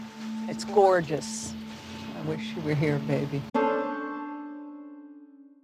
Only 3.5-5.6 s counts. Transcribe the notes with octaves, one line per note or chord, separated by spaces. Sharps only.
C#4 D4 A4 C5